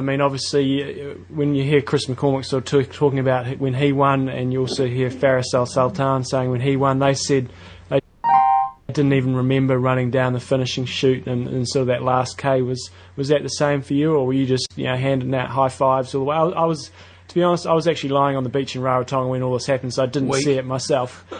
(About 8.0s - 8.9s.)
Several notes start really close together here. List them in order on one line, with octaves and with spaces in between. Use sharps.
A#5 G5 C6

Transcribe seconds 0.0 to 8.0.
I mean, obviously, uh, when you hear Chris McCormick sort of talking about when he won, and you also hear Faris Al Sultan saying when he won, they said they